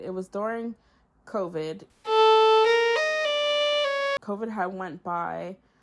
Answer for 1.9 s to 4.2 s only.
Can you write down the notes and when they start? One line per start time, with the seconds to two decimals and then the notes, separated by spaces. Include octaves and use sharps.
2.07 A4
2.66 A#4
2.96 D#5
3.25 D5
3.84 C#5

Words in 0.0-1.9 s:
It was during COVID.